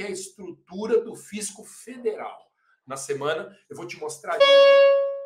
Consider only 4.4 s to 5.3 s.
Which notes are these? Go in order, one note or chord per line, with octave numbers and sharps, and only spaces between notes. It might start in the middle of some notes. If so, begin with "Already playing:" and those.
Already playing: C#5